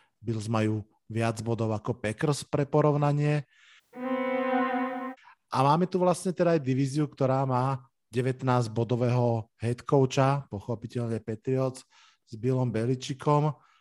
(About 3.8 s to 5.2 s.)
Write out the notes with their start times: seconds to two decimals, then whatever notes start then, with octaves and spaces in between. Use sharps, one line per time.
3.98 B3 C4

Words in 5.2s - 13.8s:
A máme tu vlastne teda aj divíziu, ktorá má 19 bodového head coacha, pochopiteľne Patriots, s Billom Beličikom